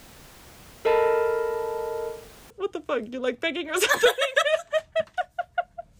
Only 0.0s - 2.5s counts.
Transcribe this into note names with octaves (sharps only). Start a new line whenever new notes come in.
A4 A#4 D#5 A5 B5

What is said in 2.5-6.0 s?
What the fuck? You like begging or something?